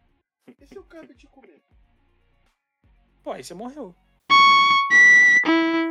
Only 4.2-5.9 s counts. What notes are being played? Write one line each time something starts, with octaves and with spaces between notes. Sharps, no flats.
C#6
B6
E4